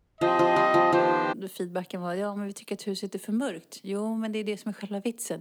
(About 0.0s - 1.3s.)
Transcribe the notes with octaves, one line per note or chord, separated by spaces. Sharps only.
F3 C4 G4 C5 D#5
F3
G3
F3
D#3 F3 B3 D4 G4 C5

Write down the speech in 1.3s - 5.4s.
feedbacken var, ja men vi tycker att huset är för mörkt. Jo men det är det som är själva vitsen.